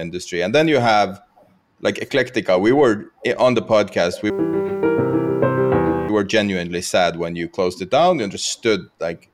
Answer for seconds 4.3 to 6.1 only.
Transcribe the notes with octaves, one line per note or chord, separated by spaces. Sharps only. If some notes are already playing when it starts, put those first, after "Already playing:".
Already playing: G3
E3
G3
G3
E3 A#4
C3
E3
G3
C3 C5
G3
E2
E3